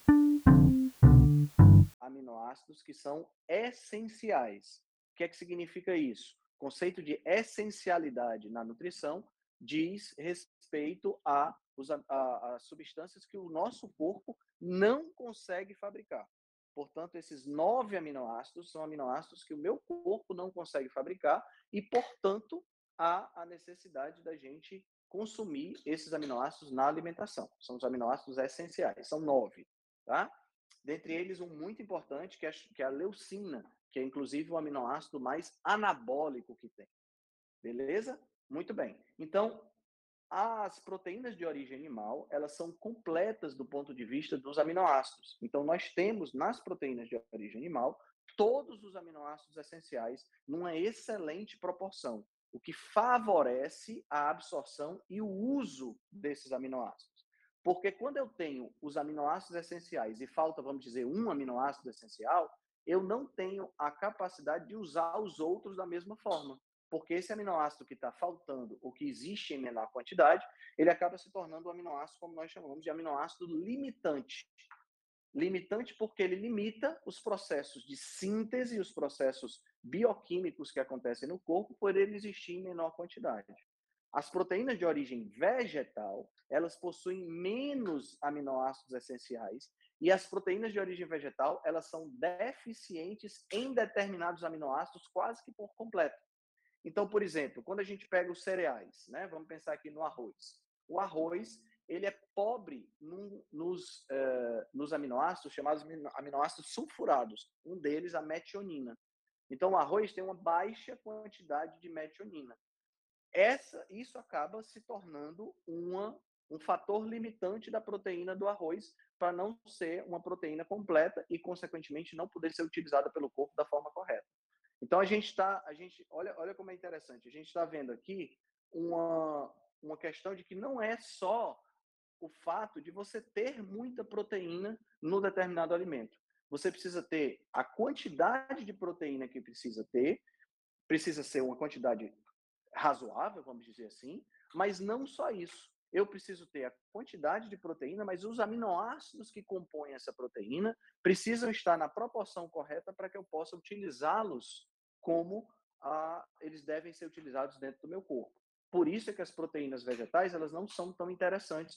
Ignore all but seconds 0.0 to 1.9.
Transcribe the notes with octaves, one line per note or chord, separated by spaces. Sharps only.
D4
F1 F2 D3 C4
C2 B2 D3
G1 G2 D3 E3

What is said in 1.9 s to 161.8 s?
aminoácidos que são essenciais. O que é que significa isso? O conceito de essencialidade na nutrição diz respeito a, a, a substâncias que o nosso corpo não consegue fabricar. Portanto, esses nove aminoácidos são aminoácidos que o meu corpo não consegue fabricar e, portanto, há a necessidade da gente consumir esses aminoácidos na alimentação. São os aminoácidos essenciais, são nove, tá? Dentre eles, um muito importante, que é, que é a leucina, que é inclusive o aminoácido mais anabólico que tem. Beleza? Muito bem. Então, as proteínas de origem animal, elas são completas do ponto de vista dos aminoácidos. Então, nós temos nas proteínas de origem animal todos os aminoácidos essenciais numa excelente proporção, o que favorece a absorção e o uso desses aminoácidos. Porque quando eu tenho os aminoácidos essenciais e falta, vamos dizer, um aminoácido essencial, eu não tenho a capacidade de usar os outros da mesma forma porque esse aminoácido que está faltando, ou que existe em menor quantidade, ele acaba se tornando um aminoácido, como nós chamamos de aminoácido limitante. Limitante porque ele limita os processos de síntese, os processos bioquímicos que acontecem no corpo, por ele existir em menor quantidade. As proteínas de origem vegetal, elas possuem menos aminoácidos essenciais, e as proteínas de origem vegetal, elas são deficientes em determinados aminoácidos quase que por completo. Então, por exemplo, quando a gente pega os cereais, né? Vamos pensar aqui no arroz. O arroz ele é pobre num, nos, uh, nos aminoácidos chamados aminoácidos sulfurados. Um deles, a metionina. Então, o arroz tem uma baixa quantidade de metionina. Essa, isso acaba se tornando uma, um fator limitante da proteína do arroz para não ser uma proteína completa e, consequentemente, não poder ser utilizada pelo corpo da forma correta. Então a gente está, a gente, olha, olha como é interessante. A gente está vendo aqui uma, uma questão de que não é só o fato de você ter muita proteína no determinado alimento. Você precisa ter a quantidade de proteína que precisa ter, precisa ser uma quantidade razoável, vamos dizer assim, mas não só isso. Eu preciso ter a quantidade de proteína, mas os aminoácidos que compõem essa proteína precisam estar na proporção correta para que eu possa utilizá-los como ah, eles devem ser utilizados dentro do meu corpo. Por isso é que as proteínas vegetais elas não são tão interessantes